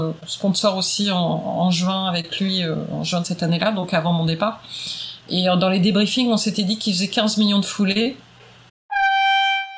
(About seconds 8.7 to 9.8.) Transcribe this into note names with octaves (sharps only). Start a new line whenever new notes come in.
G5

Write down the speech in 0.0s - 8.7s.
sponsors aussi en, en juin avec lui, euh, en juin de cette année-là, donc avant mon départ. Et dans les débriefings, on s'était dit qu'il faisait 15 millions de foulées